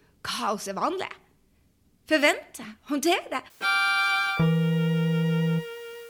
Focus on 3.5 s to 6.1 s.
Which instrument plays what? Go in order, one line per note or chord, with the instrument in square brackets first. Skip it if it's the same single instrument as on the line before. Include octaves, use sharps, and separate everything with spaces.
[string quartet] G5 D6 F6
[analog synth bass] E3 [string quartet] A#4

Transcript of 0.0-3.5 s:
kaos er vanlig. Forvente, håndtere det.